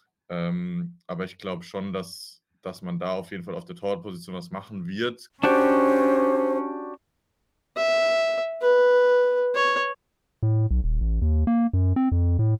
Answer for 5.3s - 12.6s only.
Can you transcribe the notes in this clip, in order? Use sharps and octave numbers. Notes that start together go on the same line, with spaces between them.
C#4 D4 F#4 G4 C5
E5
B4
C#5
A2
B1
D#1
A1
D#2
A#3
F#2
C4
F2
A2